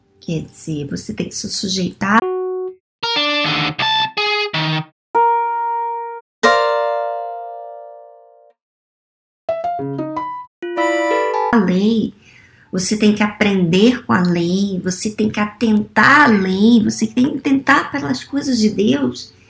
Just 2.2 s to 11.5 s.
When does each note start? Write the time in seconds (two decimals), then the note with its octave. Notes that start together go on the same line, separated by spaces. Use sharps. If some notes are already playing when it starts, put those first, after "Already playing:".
2.22 F#4
3.03 A#4
3.16 D4
3.44 D#2 D3
3.79 C2 A5
4.17 G#4
4.54 D#3
5.15 A#4
6.43 A#4 C5 D5 F5
9.49 E5
9.64 F5
9.79 C#3
9.98 D#4
10.16 B5
10.62 F4
10.77 E4 D5 F5 B5 E6
11.11 G4 A4 B4
11.34 G#5 A5 B5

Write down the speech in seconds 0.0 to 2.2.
quer dizer, você tem que se sujeitar